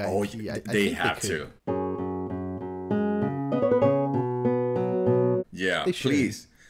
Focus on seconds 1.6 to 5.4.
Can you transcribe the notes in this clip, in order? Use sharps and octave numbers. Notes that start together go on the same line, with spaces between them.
F#2 G#4 C#5
F#2
F#2
F#2
G#3
C#3
B3 D#5
C#5
B4
C#3 G#4 C#5
B2
B3
F#3
B2